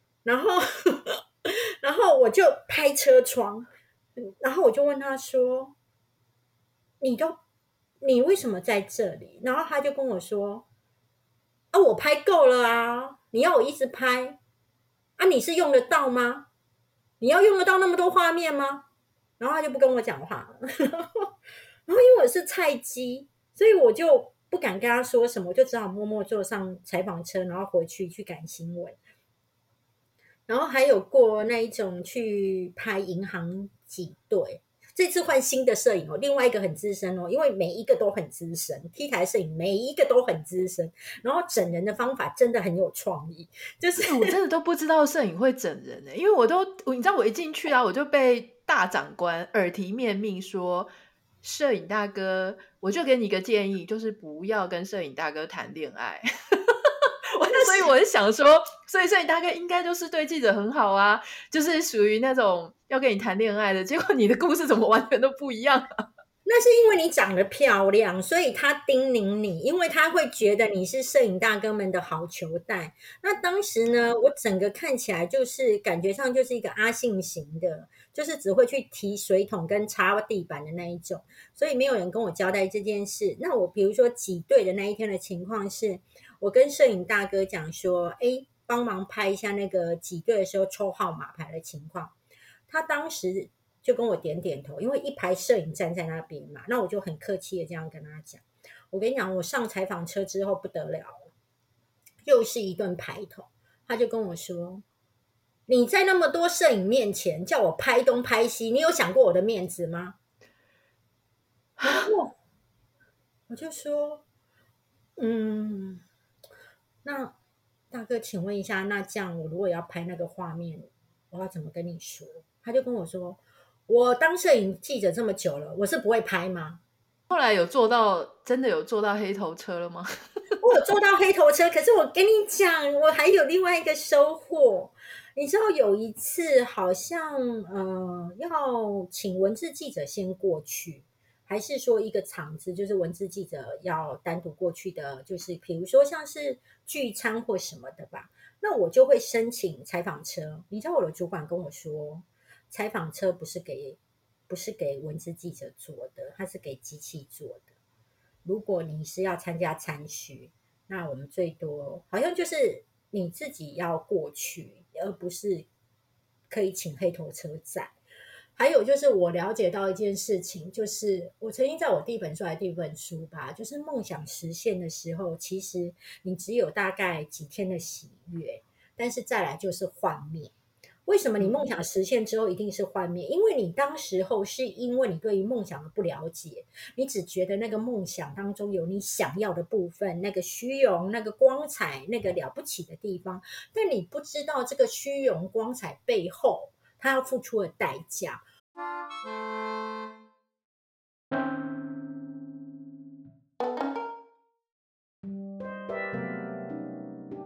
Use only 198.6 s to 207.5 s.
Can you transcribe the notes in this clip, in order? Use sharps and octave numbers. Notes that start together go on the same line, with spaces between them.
D4 F4
C#6 E6
A3 C5
D#3 C4 C#4 E5 G6
B3 A4
C#4 D#4
A#4
G3
C5 D#5
G4 A#4 B4 D5 E5
C3 F#3 A3 B3 A#4 F5
C#4 D#4
D4 G4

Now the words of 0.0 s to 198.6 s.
然后，然后我就拍车窗，然后我就问他说：“你都，你为什么在这里？”然后他就跟我说。啊，我拍够了啊！你要我一直拍啊？你是用得到吗？你要用得到那么多画面吗？然后他就不跟我讲话了。然后因为我是菜鸡，所以我就不敢跟他说什么，我就只好默默坐上采访车，然后回去去赶新闻。然后还有过那一种去拍银行挤兑。这次换新的摄影哦，另外一个很资深哦，因为每一个都很资深，T 台摄影每一个都很资深，然后整人的方法真的很有创意，就是我真的都不知道摄影会整人呢，因为我都你知道我一进去啊，我就被大长官耳提面命说，摄影大哥，我就给你一个建议，就是不要跟摄影大哥谈恋爱。所以我就想说，所以摄影大哥应该就是对记者很好啊，就是属于那种要跟你谈恋爱的。结果你的故事怎么完全都不一样啊？那是因为你长得漂亮，所以他叮咛你，因为他会觉得你是摄影大哥们的好球带。那当时呢，我整个看起来就是感觉上就是一个阿信型的，就是只会去提水桶跟擦地板的那一种，所以没有人跟我交代这件事。那我比如说挤兑的那一天的情况是，我跟摄影大哥讲说，诶，帮忙拍一下那个挤兑的时候抽号码牌的情况。他当时。就跟我点点头，因为一排摄影站在那边嘛，那我就很客气的这样跟他讲。我跟你讲，我上采访车之后不得了了，又是一顿排头。他就跟我说：“你在那么多摄影面前叫我拍东拍西，你有想过我的面子吗？”然后我就说：“嗯，那大哥，请问一下，那这样我如果要拍那个画面，我要怎么跟你说？”他就跟我说：“我当摄影记者这么久了，我是不会拍吗？”后来有做到，真的有做到黑头车了吗？我有做到黑头车，可是我跟你讲，我还有另外一个收获。你知道有一次，好像呃，要请文字记者先过去，还是说一个场子，就是文字记者要单独过去的，就是比如说像是聚餐或什么的吧。那我就会申请采访车。你知道我的主管跟我说，采访车不是给。不是给文字记者做的，它是给机器做的。如果你是要参加参叙，那我们最多好像就是你自己要过去，而不是可以请黑头车载。还有就是我了解到一件事情，就是我曾经在我第一本书还第一本书吧，就是梦想实现的时候，其实你只有大概几天的喜悦，但是再来就是幻灭。为什么你梦想实现之后一定是幻灭？因为你当时候是因为你对于梦想的不了解，你只觉得那个梦想当中有你想要的部分，那个虚荣、那个光彩、那个了不起的地方，但你不知道这个虚荣光彩背后他要付出的代价。